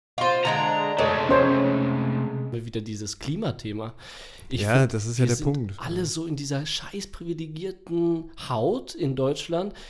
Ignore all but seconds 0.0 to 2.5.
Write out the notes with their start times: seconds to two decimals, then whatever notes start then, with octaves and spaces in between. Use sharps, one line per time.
0.18 F4 C5
0.45 D3 G#3 D4 A#5
0.98 C3 G#3 A3 A4 C#5 D5
1.29 C#4 C5 C#5